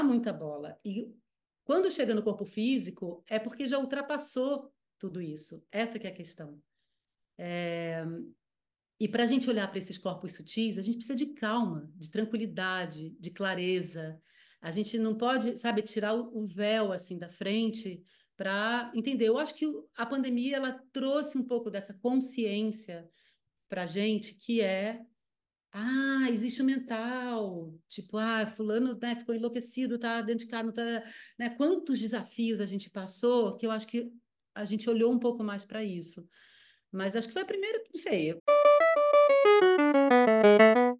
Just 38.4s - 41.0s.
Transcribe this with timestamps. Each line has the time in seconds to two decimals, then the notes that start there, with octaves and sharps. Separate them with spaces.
38.48 D5
38.65 D5
38.80 E5
38.96 D5
39.13 D5
39.29 C#5
39.45 G#4
39.62 F#4
39.78 D4
39.94 C#4
40.10 B3
40.27 A3
40.43 G#3
40.59 A3
40.75 B3